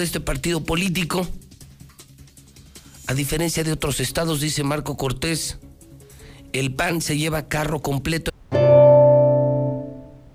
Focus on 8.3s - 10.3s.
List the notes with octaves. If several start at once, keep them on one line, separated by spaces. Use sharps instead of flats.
C3 D4 F4 A4 D5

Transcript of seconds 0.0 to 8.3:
de este partido político. A diferencia de otros estados, dice Marco Cortés, el PAN se lleva carro completo